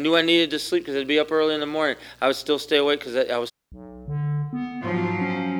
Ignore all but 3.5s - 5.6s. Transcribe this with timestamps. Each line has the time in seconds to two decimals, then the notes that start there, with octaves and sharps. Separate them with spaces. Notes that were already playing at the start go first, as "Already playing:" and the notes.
3.72 B1
4.08 D3
4.53 B3
4.84 G#2 F3 F#3
5.21 C#4